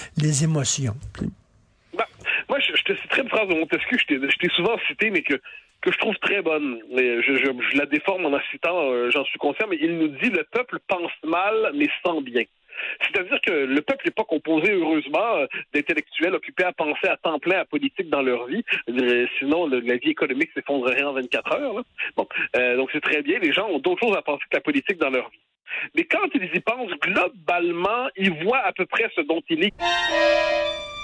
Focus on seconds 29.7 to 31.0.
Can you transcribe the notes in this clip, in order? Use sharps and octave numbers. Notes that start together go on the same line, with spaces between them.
F4 A5 A#5 G6 A#6
E4 D5 D#5 F5
D6